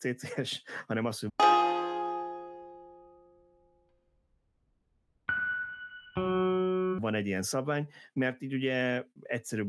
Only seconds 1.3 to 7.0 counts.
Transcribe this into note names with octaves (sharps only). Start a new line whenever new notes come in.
F3 G#4
F#6
F#3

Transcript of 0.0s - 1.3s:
CCS, hanem az, hogy